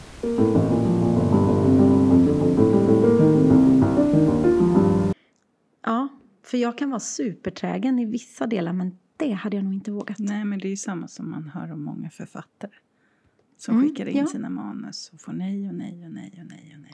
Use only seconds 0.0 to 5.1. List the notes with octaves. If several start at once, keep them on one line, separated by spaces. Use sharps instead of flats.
A#3
A2
A1
A#2
F3
A#2
G1
G2
G1
C3
G3
C3
F2
D3
F2
A2
G3
A2
A#3
D#3
C3
C2
C3
C2
D4
D#3
D#2
F4
F3
G2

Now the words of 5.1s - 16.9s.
Ja, för jag kan vara superträgen i vissa delar men det hade jag nog inte vågat. Nej, men det är ju samma som man hör om många författare. Som Mm, skickar in ja. sina manus och får nej och nej och nej och nej och nej.